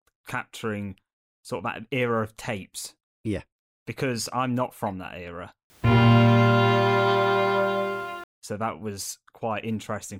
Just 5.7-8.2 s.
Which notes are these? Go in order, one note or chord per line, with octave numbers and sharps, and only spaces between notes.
A#2 G3 F4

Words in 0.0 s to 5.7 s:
capturing sort of that era of tapes. Yeah. Because I'm not from that era,